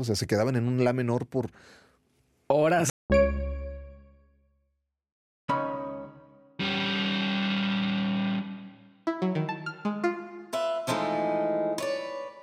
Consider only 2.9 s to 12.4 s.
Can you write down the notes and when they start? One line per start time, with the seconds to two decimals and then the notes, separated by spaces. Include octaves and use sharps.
3.10 C#2 C#5 D7
5.49 C#2 D#3 C#4 D#5 B5
6.60 G3 C#4
9.07 E4
9.22 F#3
9.35 D#3
9.49 A5
9.66 F6
9.85 G#3
10.04 F4
10.53 F4 B4 E5
10.87 E3 F3 G#3 A3 D#4
11.78 B4 C#5 D5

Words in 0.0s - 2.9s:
O sea, se quedaban en un la menor por Horas.